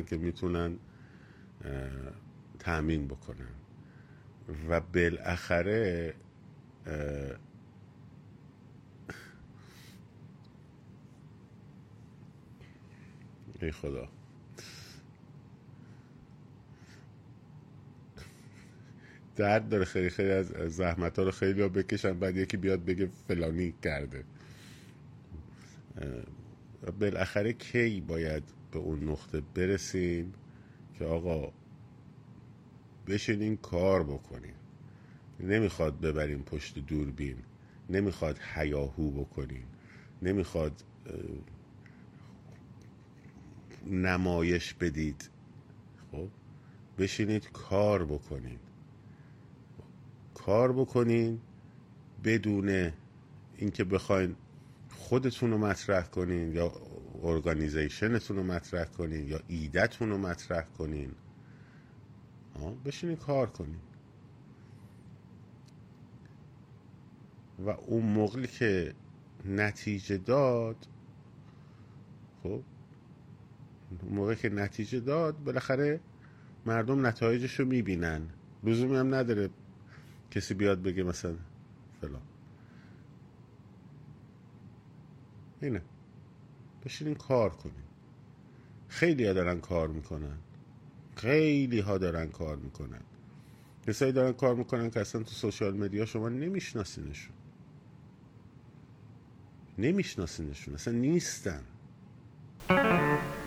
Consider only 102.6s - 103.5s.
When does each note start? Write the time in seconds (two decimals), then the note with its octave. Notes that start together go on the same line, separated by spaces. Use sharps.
102.70 F#3
102.77 C#4
102.84 A3
102.91 F3
102.98 D3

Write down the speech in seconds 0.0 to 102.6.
که می‌تونن تأمین بکنن. و بالاخره ای خدا. درد داره خیلی خیلی از زحمت ها رو خیلی ها بکشن بعد یکی بیاد بگه فلانی کرده. بالاخره کی باید به اون نقطه برسیم؟ که آقا بشینین کار بکنیم نمی‌خواد ببریم پشت دوربین نمی‌خواد حیاهو بکنیم نمی‌خواد نمایش بدید. خب بشینید کار بکنین. کار بکنین بدون اینکه بخواین خودتون رو مطرح کنین یا ارگانیزیشنتون رو مطرح کنین یا ایدهتون رو مطرح کنین. بشینین کار کنین. و اون موقعی که نتیجه داد خب اون موقعی که نتیجه داد بالاخره مردم نتایجش رو می‌بینن. لزومی هم نداره کسی بیاد بگه مثلا فلان. اینه. بشینین کار کنین خیلی ها دارن کار می‌کنن. خیلی ها دارن کار می‌کنن. کسایی دارن کار می‌کنن که اصلا تو سوشال مدیا شما نمیشناسینشون. نمیشناسینشون اصلا نیستن.